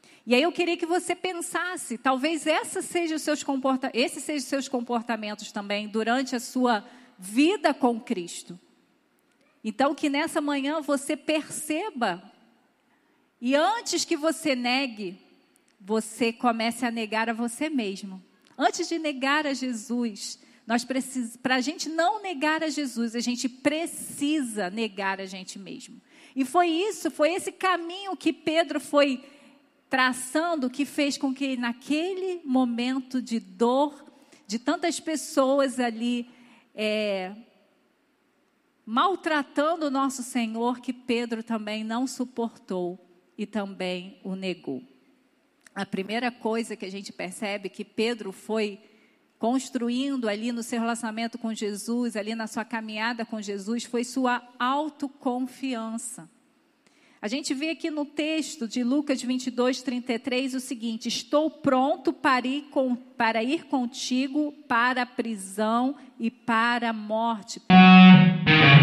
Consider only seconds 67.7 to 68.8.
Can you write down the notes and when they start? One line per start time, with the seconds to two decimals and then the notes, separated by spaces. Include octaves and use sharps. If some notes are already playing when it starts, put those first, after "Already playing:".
Already playing: F#3
68.48 D#3
68.62 C#3